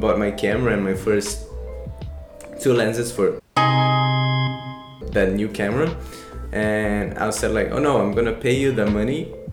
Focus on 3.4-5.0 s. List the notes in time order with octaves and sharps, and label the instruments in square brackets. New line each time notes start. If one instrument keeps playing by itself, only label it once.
[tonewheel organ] C3 C6 G#6 [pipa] D#4 G#4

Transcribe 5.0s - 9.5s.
that new camera and I said like oh no I'm gonna pay you the money